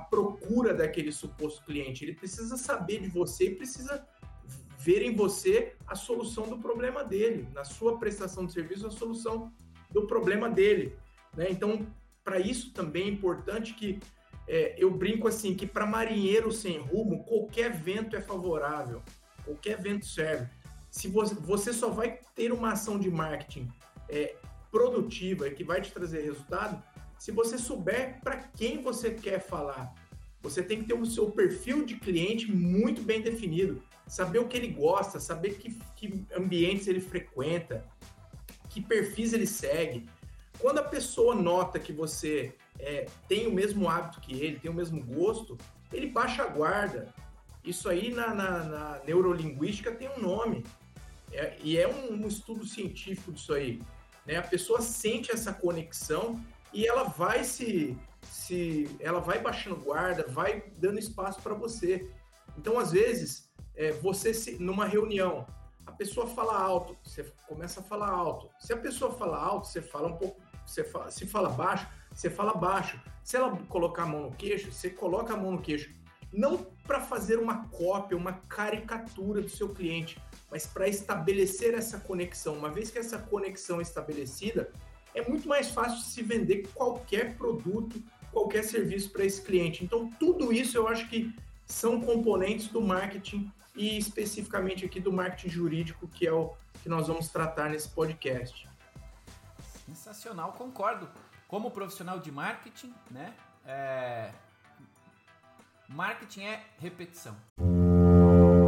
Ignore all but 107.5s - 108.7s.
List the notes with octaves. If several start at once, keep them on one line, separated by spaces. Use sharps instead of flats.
F2